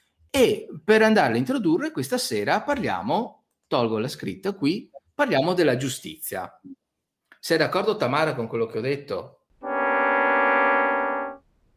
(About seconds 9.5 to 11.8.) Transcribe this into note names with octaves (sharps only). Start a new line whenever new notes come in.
A#3 B3 C#4 D4 G4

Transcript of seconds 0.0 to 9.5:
E per andarla a introdurre, questa sera parliamo, tolgo la scritta qui, parliamo della giustizia. Sei d'accordo Tamara con quello che ho detto?